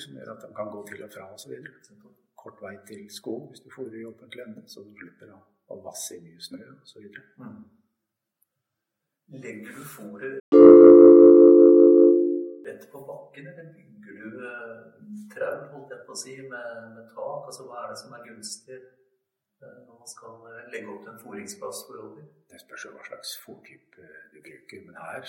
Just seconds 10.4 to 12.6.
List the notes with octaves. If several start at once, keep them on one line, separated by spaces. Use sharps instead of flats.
D4 F4 A4 C5